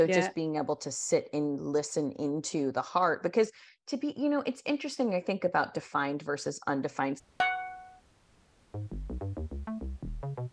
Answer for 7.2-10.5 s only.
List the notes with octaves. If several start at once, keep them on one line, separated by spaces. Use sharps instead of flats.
F#5
G#2
G1
B1
G2
D#2
C#2
A3
C2
D#1
C#3
B2